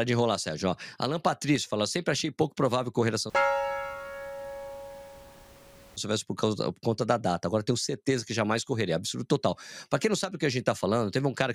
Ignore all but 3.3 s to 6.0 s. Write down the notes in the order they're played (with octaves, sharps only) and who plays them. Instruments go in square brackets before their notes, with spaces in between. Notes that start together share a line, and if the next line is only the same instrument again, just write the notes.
[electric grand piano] C#5 G#5 A#5 E6 F6 C7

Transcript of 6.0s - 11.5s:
Silvestre por, causa, por conta da data. Agora tenho certeza que jamais correria. Absurdo total. Para quem não sabe o que a gente está falando, teve um cara